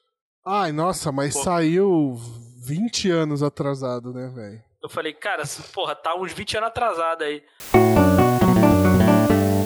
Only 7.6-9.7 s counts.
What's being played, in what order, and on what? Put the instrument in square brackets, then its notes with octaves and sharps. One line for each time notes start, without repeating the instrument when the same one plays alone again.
[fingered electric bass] A2 [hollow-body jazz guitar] F#4
[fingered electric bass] F#2 [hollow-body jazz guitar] D4
[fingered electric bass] B2 [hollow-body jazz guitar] F#4
[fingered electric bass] A2 [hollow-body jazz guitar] F#3
[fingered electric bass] B2
A2
[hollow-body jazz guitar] D4
[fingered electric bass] F#2
[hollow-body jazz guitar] F#3
[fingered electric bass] B2
A2
[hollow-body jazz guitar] D4
[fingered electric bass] G2 [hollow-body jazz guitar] A3